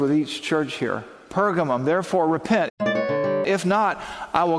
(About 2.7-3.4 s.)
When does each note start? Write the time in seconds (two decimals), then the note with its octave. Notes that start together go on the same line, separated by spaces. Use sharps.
2.80 G#3
2.86 D5
2.95 B3 C#5
3.09 D3
3.24 G3